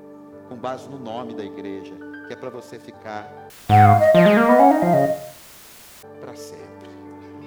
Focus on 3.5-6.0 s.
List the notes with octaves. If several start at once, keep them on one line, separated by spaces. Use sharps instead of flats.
G#2 F#5
F5
D#5
F3 D#5
G#3
A#3
B3
C#4 F#5
D#4 D#5
F3 F5
C#3 D#5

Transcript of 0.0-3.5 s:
com base no nome da igreja que é para você ficar